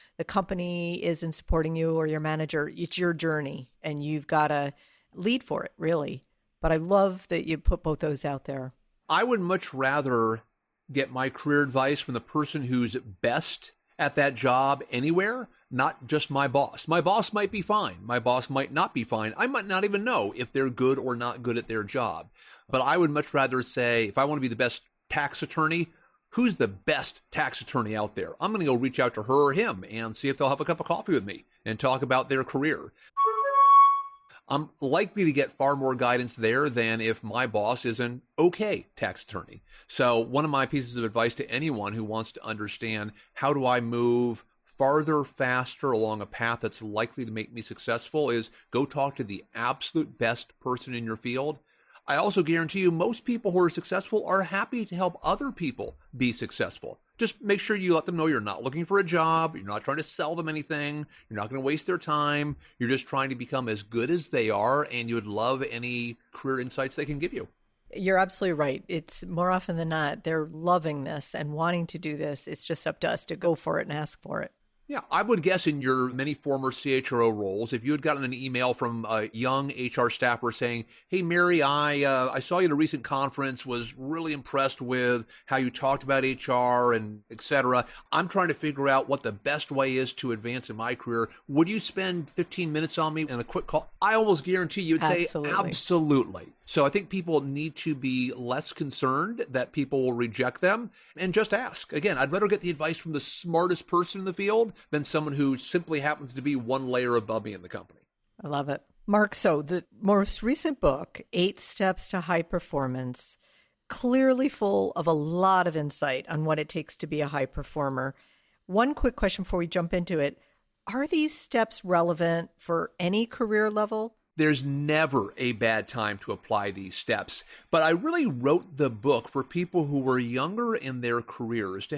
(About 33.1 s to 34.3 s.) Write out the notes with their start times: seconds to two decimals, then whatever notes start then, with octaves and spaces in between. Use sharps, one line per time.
33.17 C#6
33.26 A4
33.35 C#6
33.43 C#5
33.52 C#6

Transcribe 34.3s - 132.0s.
I'm likely to get far more guidance there than if my boss is an okay tax attorney. So one of my pieces of advice to anyone who wants to understand how do I move farther, faster along a path that's likely to make me successful is go talk to the absolute best person in your field I also guarantee you most people who are successful are happy to help other people be successful. Just make sure you let them know you're not looking for a job. You're not trying to sell them anything. You're not going to waste their time. You're just trying to become as good as they are. And you would love any career insights they can give you. You're absolutely right. It's more often than not, they're loving this and wanting to do this. It's just up to us to go for it and ask for it. Yeah, I would guess in your many former CHRO roles, if you had gotten an email from a young HR staffer saying, "Hey, Mary, I uh, I saw you at a recent conference, was really impressed with how you talked about HR and etc. I'm trying to figure out what the best way is to advance in my career. Would you spend 15 minutes on me and a quick call?" I almost guarantee you'd absolutely. say, "Absolutely." So I think people need to be less concerned that people will reject them and just ask. Again, I'd rather get the advice from the smartest person in the field than someone who simply happens to be one layer above me in the company. I love it. Marc, so the most recent book, Eight Steps to High Performance, clearly full of a lot of insight on what it takes to be a high performer. One quick question before we jump into it Are these steps relevant for any career level? There's never a bad time to apply these steps. But I really wrote the book for people who were younger in their careers to